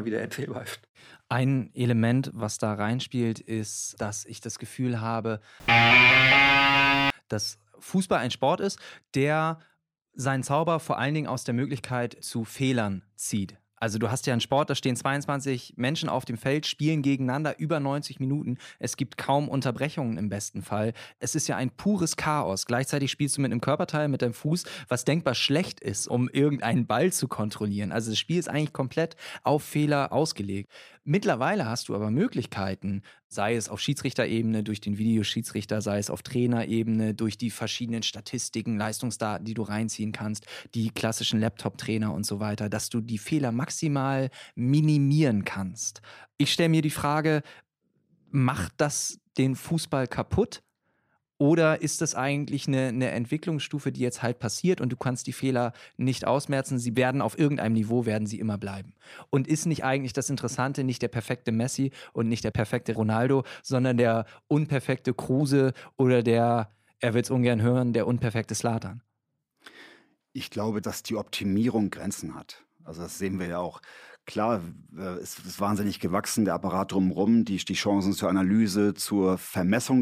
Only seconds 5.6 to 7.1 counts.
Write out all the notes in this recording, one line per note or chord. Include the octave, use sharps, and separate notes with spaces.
A#2
B2
C3
C#3